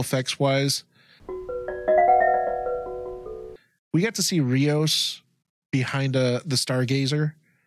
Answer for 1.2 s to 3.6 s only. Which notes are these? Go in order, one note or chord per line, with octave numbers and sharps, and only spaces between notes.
F#4
B4
F#4 D5
F#4 D#5
F5
B4 F#5
E5
B4
D5
B4 D5
B4
F#4
F#4
A4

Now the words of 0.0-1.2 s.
effects wise.